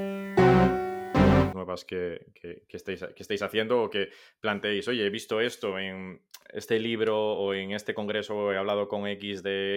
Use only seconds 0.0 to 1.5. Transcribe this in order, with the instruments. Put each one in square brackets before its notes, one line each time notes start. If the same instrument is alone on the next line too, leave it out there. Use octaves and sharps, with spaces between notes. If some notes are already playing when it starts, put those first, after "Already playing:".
Already playing: [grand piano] G3
[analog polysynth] C2 C3 F#3 C4 [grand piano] F#4
[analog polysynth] G1 F#2 D3 G3 C4